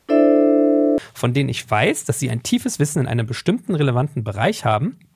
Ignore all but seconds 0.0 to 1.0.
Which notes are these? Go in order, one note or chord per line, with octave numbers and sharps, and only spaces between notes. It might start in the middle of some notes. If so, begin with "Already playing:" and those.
D4 E4 A4 C5 D5 E5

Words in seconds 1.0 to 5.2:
von denen ich weiß, dass sie ein tiefes Wissen in einem bestimmten relevanten Bereich haben